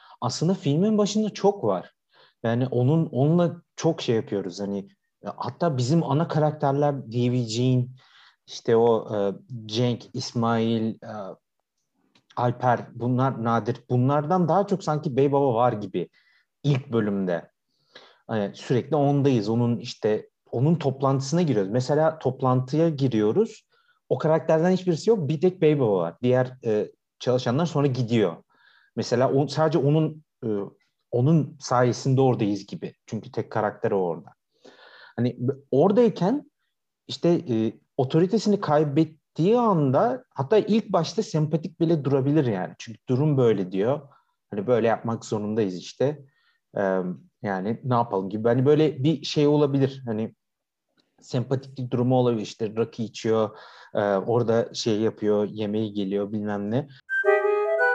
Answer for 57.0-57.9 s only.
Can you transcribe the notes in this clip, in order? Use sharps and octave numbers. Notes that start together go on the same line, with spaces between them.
G6
G4 G#4 D#5
G#4
E5
B4 G5 F#6